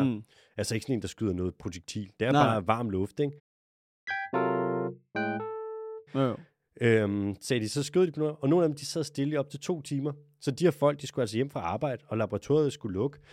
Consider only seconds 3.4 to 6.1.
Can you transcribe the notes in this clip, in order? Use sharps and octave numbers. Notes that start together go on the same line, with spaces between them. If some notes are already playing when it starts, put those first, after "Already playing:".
G5 G6 G#6 B6
C3 F#3 F4 F#4 A4 A#4
A2 G#3 G5 F#6
A4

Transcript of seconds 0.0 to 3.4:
Mm. Altså ikke sådan en, der skyder noget projektil. Det er Nej. bare varm luft, ikke?